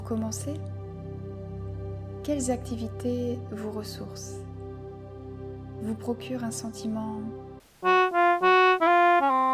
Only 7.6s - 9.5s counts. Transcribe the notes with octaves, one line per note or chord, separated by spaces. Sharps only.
F#4
F4
F#4
E4
F4
C#4
C4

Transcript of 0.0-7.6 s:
commencer, quelles activités vous ressourcent, vous procurent un sentiment